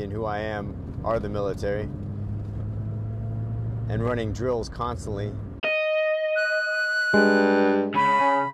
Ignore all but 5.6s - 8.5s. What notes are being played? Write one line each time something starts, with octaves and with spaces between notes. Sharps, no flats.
D#5
F#6
G2 G#3
C#3 B5
C#4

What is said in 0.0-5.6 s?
and who I am are the military. And running drills constantly